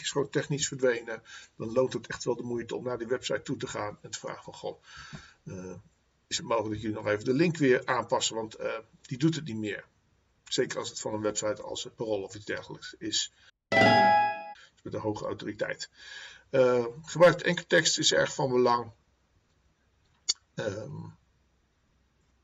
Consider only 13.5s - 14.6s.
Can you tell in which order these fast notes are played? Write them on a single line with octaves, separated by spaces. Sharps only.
E5 G5 F5 G#5